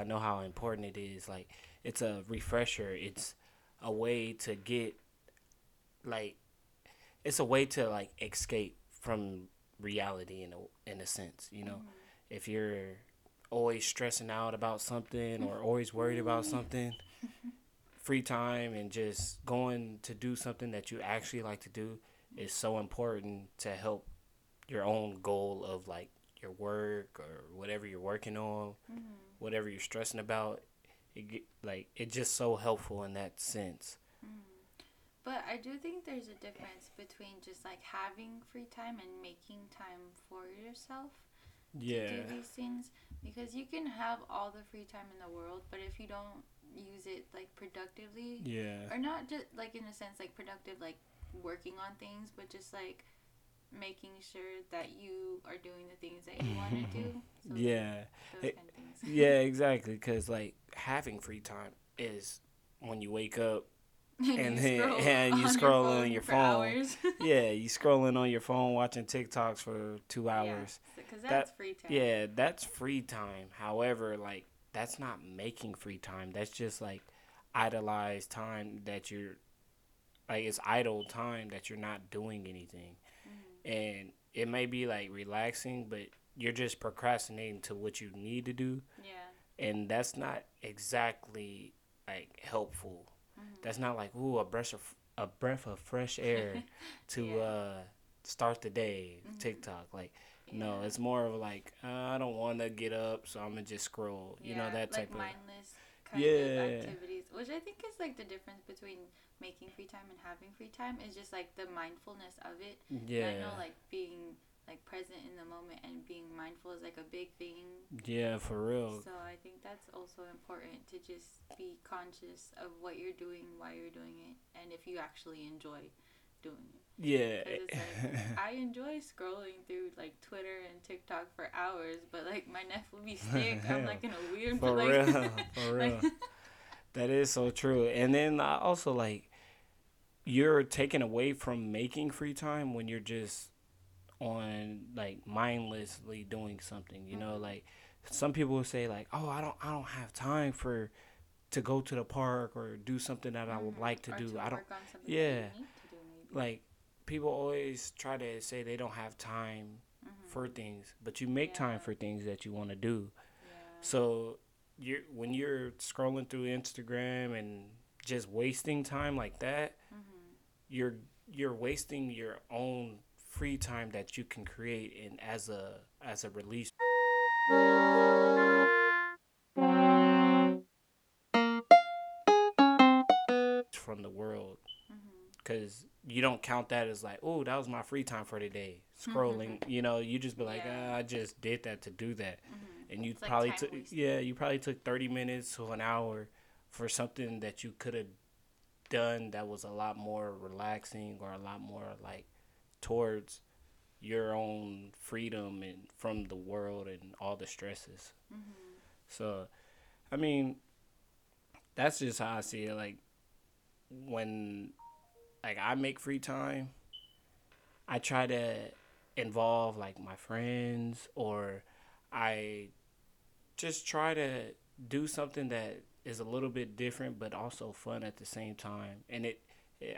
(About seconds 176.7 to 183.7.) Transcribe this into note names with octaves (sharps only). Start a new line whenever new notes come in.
B4 A#5
G3 C#4 A#4
A#4
F4
F#3 C4
A#3
F5
G#4
C#4
C4
F#5
B3